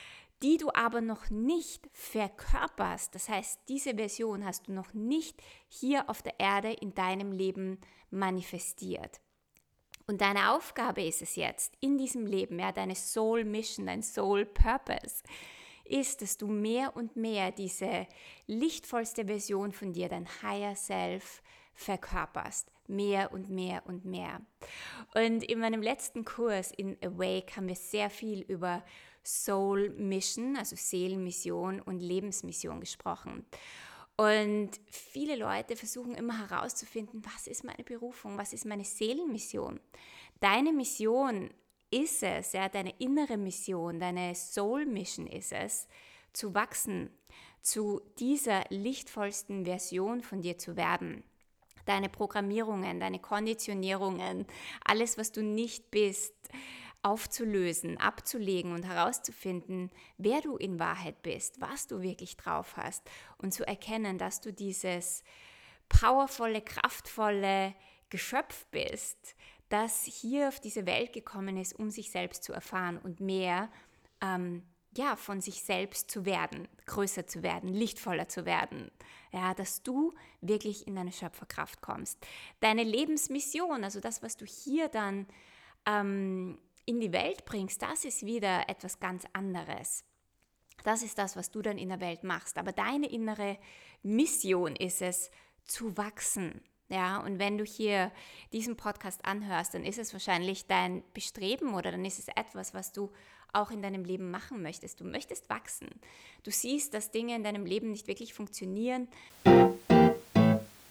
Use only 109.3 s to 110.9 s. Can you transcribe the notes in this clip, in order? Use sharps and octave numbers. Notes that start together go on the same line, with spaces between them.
C3 G3 C4 F4 A#4
F2 E3 A#3 E4 G4
A2 E3 A3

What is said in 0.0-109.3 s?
die du aber noch nicht verkörperst. Das heißt, diese Version hast du noch nicht hier auf der Erde in deinem Leben manifestiert. Und deine Aufgabe ist es jetzt in diesem Leben, ja, deine Soul Mission, dein Soul Purpose, ist, dass du mehr und mehr diese lichtvollste Version von dir, dein Higher Self, verkörperst. Mehr und mehr und mehr. Und in meinem letzten Kurs in Awake haben wir sehr viel über Soul Mission, also Seelenmission und Lebensmission gesprochen. Und viele Leute versuchen immer herauszufinden, was ist meine Berufung, was ist meine Seelenmission. Deine Mission ist es, ja, deine innere Mission, deine Soul Mission ist es, zu wachsen, zu dieser lichtvollsten Version von dir zu werden. Deine Programmierungen, deine Konditionierungen, alles, was du nicht bist, aufzulösen, abzulegen und herauszufinden, wer du in Wahrheit bist, was du wirklich drauf hast und zu erkennen, dass du dieses powervolle, kraftvolle Geschöpf bist, das hier auf diese Welt gekommen ist, um sich selbst zu erfahren und mehr ähm, ja, von sich selbst zu werden, größer zu werden, lichtvoller zu werden. Ja, dass du wirklich in deine Schöpferkraft kommst. Deine Lebensmission, also das, was du hier dann ähm, in die Welt bringst, das ist wieder etwas ganz anderes. Das ist das, was du dann in der Welt machst. Aber deine innere Mission ist es, zu wachsen, ja, und wenn du hier diesen Podcast anhörst, dann ist es wahrscheinlich dein Bestreben oder dann ist es etwas, was du auch in deinem Leben machen möchtest. Du möchtest wachsen. Du siehst, dass Dinge in deinem Leben nicht wirklich funktionieren,